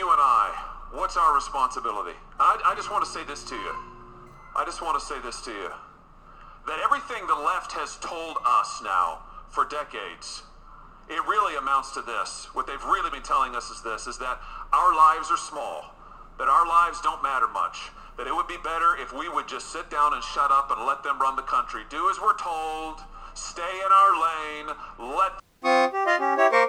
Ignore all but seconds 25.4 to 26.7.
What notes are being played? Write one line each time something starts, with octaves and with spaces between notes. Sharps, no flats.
C4 F4 C#6 D#6
G4
F4 D#5 F5 C6
C#4 G4
E4 G4 C#5
A#3 A#4 C5 C#6 D6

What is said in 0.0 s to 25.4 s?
you and I? What's our responsibility? I, I just want to say this to you. I just want to say this to you. That everything the left has told us now for decades, it really amounts to this. What they've really been telling us is this, is that our lives are small, that our lives don't matter much, that it would be better if we would just sit down and shut up and let them run the country. Do as we're told, stay in our lane, let